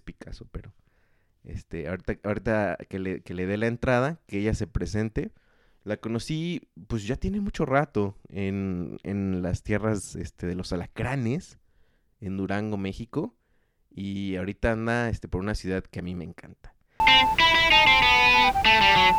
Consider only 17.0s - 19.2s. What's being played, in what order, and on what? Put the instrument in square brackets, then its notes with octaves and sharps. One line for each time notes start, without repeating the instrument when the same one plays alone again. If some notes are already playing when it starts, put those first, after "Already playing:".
Already playing: [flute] A5
[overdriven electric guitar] C4
[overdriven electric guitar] E4 [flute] B5
[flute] B5
[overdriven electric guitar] E4
[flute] B5
[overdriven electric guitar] D#4 [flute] A5
[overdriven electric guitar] C4
B3
[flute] A5
G5
G5
[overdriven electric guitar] A3 [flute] A5
[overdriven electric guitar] G3
F#3